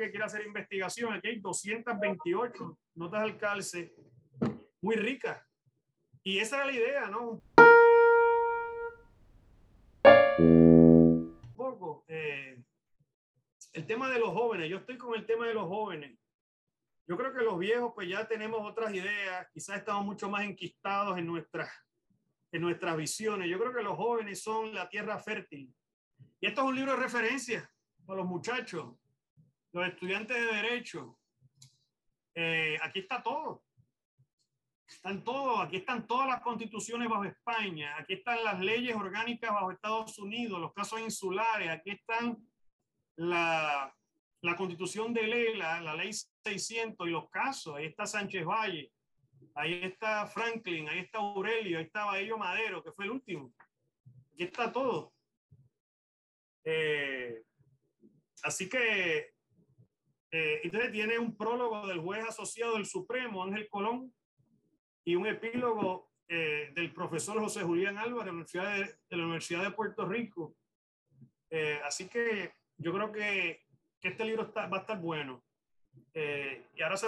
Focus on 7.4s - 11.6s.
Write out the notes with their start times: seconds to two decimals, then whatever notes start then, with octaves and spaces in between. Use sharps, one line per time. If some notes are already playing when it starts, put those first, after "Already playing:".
7.58 A#4
10.05 C#5 D5 F5
10.39 E2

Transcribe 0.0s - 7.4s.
que quiere hacer investigación. Aquí hay 228 notas al calce muy ricas. Y esa era la idea, ¿no? Un